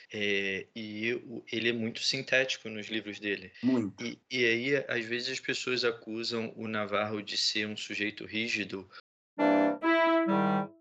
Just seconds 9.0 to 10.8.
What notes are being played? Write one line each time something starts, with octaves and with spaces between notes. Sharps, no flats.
C3 E3 G3 A#3 D4
E4
G#2 D#3 G3